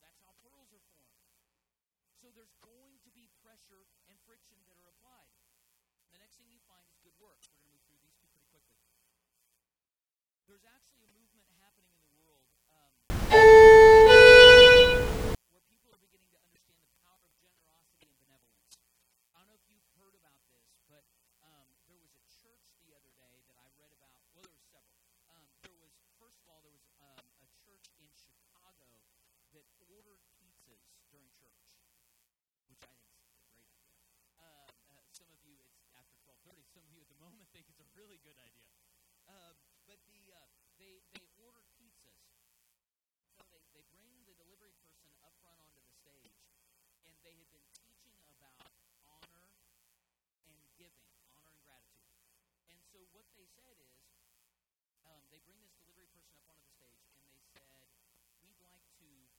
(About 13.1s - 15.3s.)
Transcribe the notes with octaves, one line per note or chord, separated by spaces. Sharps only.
A4
B4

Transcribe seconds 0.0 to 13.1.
That's how pearls are formed. So there's going to be pressure and friction that are applied. The next thing you find is good works. We're going to move through these two pretty quickly. There's actually a movement happening in the world um,